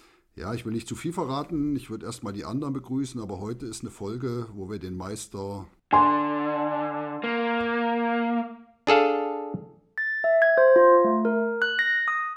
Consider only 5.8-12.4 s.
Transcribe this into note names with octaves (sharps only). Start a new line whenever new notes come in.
D3 G#5 C6
A#3
D4 G#4 A4 F5
A6
E5
G#6
C5
F4
A3
A#4
F#6
A#6
D#6